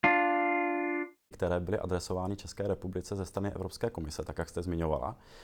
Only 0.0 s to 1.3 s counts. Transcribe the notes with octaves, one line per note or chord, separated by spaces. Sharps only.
D4 F4